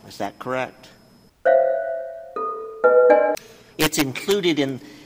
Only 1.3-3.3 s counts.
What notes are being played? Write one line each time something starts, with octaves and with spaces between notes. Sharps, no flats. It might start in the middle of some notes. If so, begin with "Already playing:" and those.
C5 C#5 E5 F5
A4
B4 D#5 G#5
D4 A#4 D5 D#5 G#5 C6